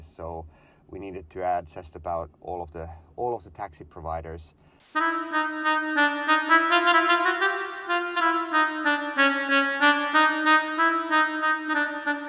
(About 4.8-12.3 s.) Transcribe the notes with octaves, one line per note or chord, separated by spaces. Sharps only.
D#4
E4
D#4
D#4
D4
D#4
E4
F4
F4
E4
F4
F#4
G4
F4
F4
E4
D#4
D4
C#4
C#4
D4
D#4
D#4
E4
D#4
D#4
D#4
D4
D4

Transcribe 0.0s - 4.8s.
So we needed to add just about all of the all of the taxi providers